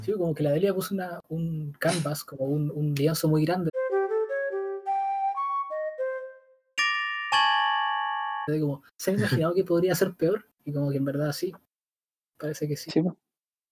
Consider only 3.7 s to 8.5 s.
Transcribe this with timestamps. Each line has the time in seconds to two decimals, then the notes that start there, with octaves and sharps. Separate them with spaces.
3.74 C5
3.91 G4
4.09 A4
4.29 C#5
4.51 G4
4.86 G5
5.36 C#6
5.70 D#5
5.98 C5
6.78 D6 A6 A#6 D7 F7
7.32 G#5 A5 C#6 G#6 A6 F#7